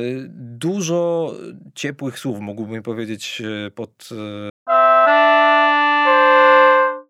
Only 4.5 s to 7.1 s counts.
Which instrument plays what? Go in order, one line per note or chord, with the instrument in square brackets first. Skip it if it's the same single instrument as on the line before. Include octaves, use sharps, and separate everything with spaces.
[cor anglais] C4 [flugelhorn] E5
[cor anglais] D4
[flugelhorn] C5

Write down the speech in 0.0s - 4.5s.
dużo ciepłych słów mógłbym powiedzieć e, pod,